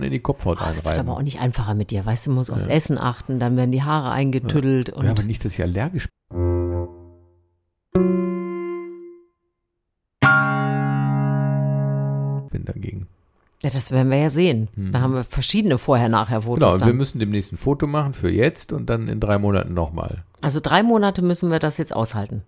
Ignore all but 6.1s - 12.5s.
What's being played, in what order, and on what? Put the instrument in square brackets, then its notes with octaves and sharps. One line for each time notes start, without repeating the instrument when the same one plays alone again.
[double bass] F2
[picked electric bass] F#3 [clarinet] F4
[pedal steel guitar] C#3 G#3 G5 C#6 F6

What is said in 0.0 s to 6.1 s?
in die Kopfhaut Oh, das wird einreiben. aber auch nicht einfacher mit dir. Weißt du, musst aufs Essen achten, dann werden die Haare eingetüddelt und ja, aber nicht, dass ich allergisch